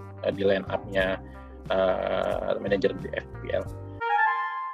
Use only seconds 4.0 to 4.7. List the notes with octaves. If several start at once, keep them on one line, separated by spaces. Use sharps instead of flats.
A#4
G#5
A5
C6